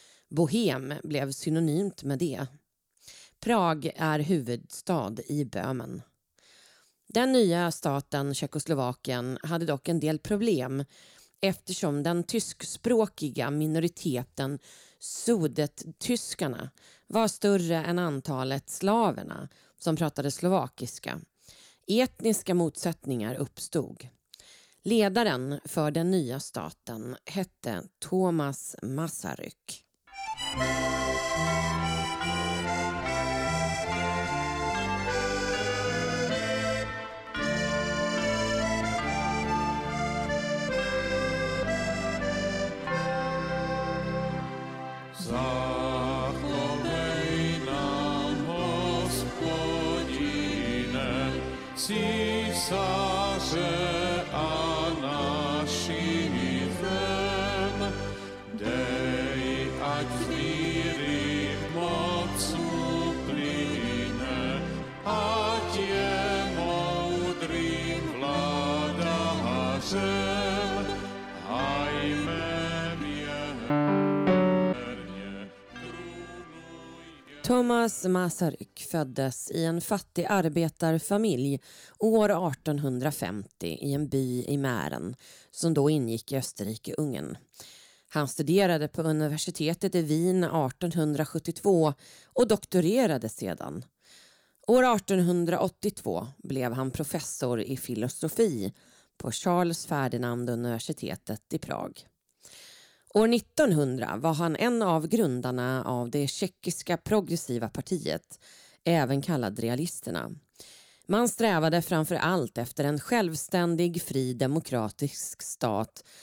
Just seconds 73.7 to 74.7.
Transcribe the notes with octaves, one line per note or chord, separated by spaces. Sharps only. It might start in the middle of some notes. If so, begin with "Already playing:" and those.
Already playing: D3
G3
F#3